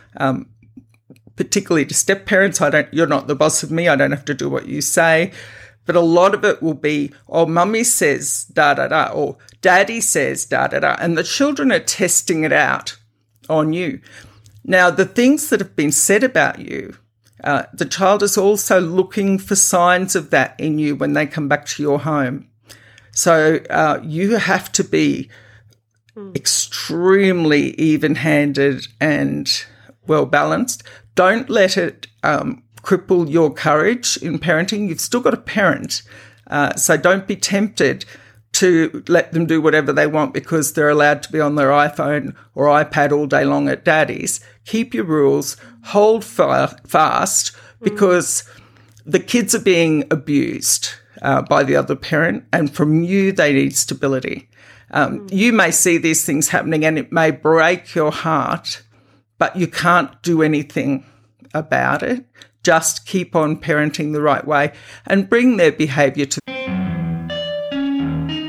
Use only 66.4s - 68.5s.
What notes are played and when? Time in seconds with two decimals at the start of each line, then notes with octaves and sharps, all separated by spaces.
66.48 C4
66.67 F#2
66.85 E2
67.30 D5
67.72 C#4
67.99 D#2
68.29 D#4